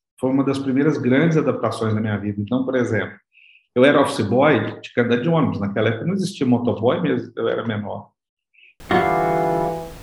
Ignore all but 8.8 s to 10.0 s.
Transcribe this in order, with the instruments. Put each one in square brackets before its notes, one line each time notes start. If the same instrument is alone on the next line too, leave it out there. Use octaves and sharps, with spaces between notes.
[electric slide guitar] D3 G3 F4 [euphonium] E3 [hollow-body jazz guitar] F#4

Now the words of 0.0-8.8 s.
foi uma das primeiras grandes adaptações da minha vida. Então, por exemplo, eu era office boy de andar de ônibus. Naquela época não existia motoboy mesmo, eu era menor.